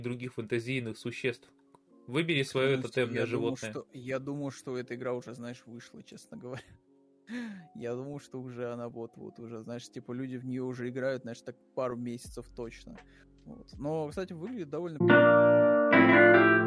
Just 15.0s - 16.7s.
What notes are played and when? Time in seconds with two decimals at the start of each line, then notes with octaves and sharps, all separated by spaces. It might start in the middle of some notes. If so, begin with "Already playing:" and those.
Already playing: A#2 F3
15.10 A#3 D4
15.93 A2 F3 C4 E4
16.09 E4
16.13 D4 F4
16.34 E4 G4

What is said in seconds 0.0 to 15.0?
других фэнтезийных существ. Выбери свое тотемное животное. Думаю, что, я думаю, что эта игра уже, знаешь, вышла, честно говоря. Я думаю, что уже она вот-вот уже, знаешь, типа люди в нее уже играют, знаешь, так пару месяцев точно. Вот. Но, кстати, выглядит довольно